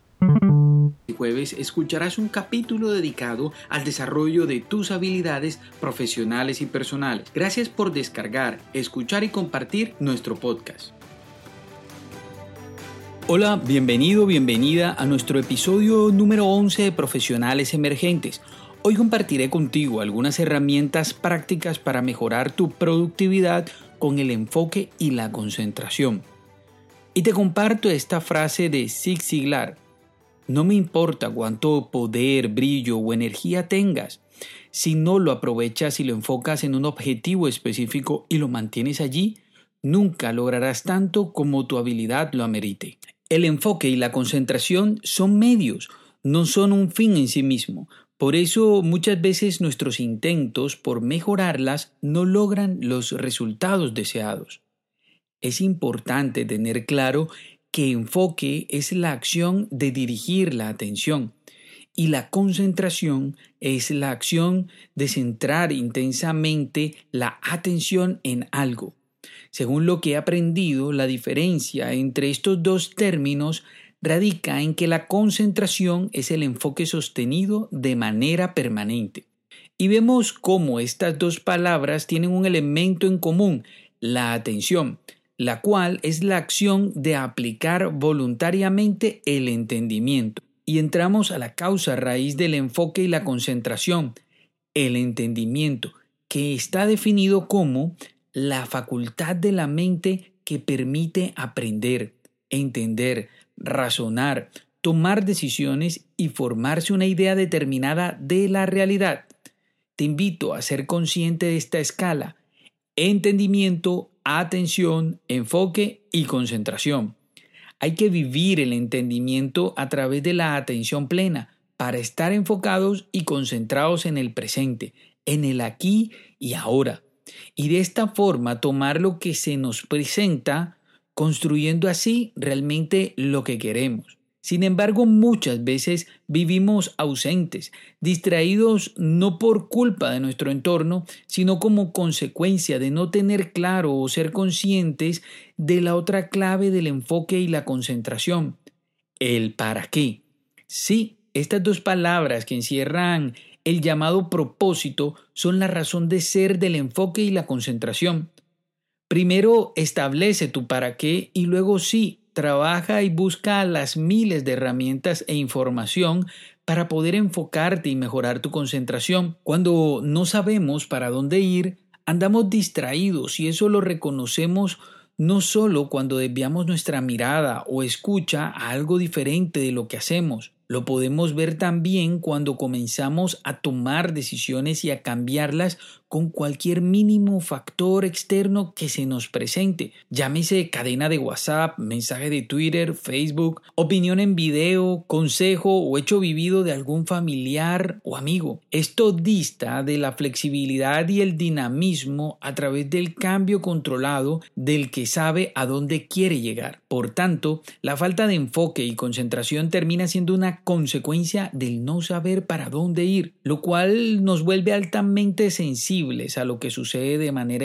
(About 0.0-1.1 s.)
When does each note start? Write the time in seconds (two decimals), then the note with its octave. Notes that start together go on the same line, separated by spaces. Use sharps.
0.22 F#3
0.29 D3
0.35 A3
0.42 G3
0.49 D3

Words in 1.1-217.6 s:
y jueves escucharás un capítulo dedicado al desarrollo de tus habilidades profesionales y personales. Gracias por descargar, escuchar y compartir nuestro podcast. Hola, bienvenido, bienvenida a nuestro episodio número 11 de Profesionales Emergentes. Hoy compartiré contigo algunas herramientas prácticas para mejorar tu productividad con el enfoque y la concentración. Y te comparto esta frase de Zig Ziglar. No me importa cuánto poder, brillo o energía tengas, si no lo aprovechas y lo enfocas en un objetivo específico y lo mantienes allí, nunca lograrás tanto como tu habilidad lo amerite. El enfoque y la concentración son medios, no son un fin en sí mismo. Por eso muchas veces nuestros intentos por mejorarlas no logran los resultados deseados. Es importante tener claro que enfoque es la acción de dirigir la atención y la concentración es la acción de centrar intensamente la atención en algo. Según lo que he aprendido, la diferencia entre estos dos términos radica en que la concentración es el enfoque sostenido de manera permanente. Y vemos cómo estas dos palabras tienen un elemento en común, la atención, la cual es la acción de aplicar voluntariamente el entendimiento. Y entramos a la causa raíz del enfoque y la concentración, el entendimiento, que está definido como la facultad de la mente que permite aprender, entender, razonar, tomar decisiones y formarse una idea determinada de la realidad. Te invito a ser consciente de esta escala. Entendimiento, atención, enfoque y concentración. Hay que vivir el entendimiento a través de la atención plena para estar enfocados y concentrados en el presente, en el aquí y ahora y de esta forma tomar lo que se nos presenta, construyendo así realmente lo que queremos. Sin embargo, muchas veces vivimos ausentes, distraídos no por culpa de nuestro entorno, sino como consecuencia de no tener claro o ser conscientes de la otra clave del enfoque y la concentración, el para qué. Sí, estas dos palabras que encierran el llamado propósito son la razón de ser del enfoque y la concentración. Primero establece tu para qué y luego sí, trabaja y busca las miles de herramientas e información para poder enfocarte y mejorar tu concentración. Cuando no sabemos para dónde ir, andamos distraídos y eso lo reconocemos no solo cuando desviamos nuestra mirada o escucha a algo diferente de lo que hacemos, lo podemos ver también cuando comenzamos a tomar decisiones y a cambiarlas con cualquier mínimo factor externo que se nos presente. Llámese cadena de WhatsApp, mensaje de Twitter, Facebook, opinión en video, consejo o hecho vivido de algún familiar o amigo. Esto dista de la flexibilidad y el dinamismo a través del cambio controlado del que sabe a dónde quiere llegar. Por tanto, la falta de enfoque y concentración termina siendo una consecuencia del no saber para dónde ir, lo cual nos vuelve altamente a lo que sucede de manera